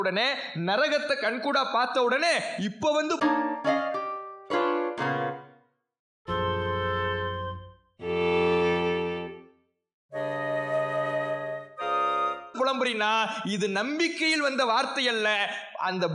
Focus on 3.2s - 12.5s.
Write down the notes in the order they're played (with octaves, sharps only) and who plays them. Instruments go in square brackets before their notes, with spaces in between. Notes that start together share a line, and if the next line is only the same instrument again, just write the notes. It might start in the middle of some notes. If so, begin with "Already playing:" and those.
[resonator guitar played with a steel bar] A#3 D4 D#4 C#5 A5 A#5
C#4 D5 D#5 F5
G4
D4 F4 G#4 B4 C#5
A#2 C#3 A#3 B3
[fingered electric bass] A#1 F#2 F3 [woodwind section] G#4 A4 [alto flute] C5 [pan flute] C6
[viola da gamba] F2 G4 A4
[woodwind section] G2 C#3 D4 C#5 D#5
C#2 C5 D5 F5 A#5 D#6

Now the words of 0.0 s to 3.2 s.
உடனே நரகத்தை கண்கூடா பார்த்த உடனே இப்போ வந்து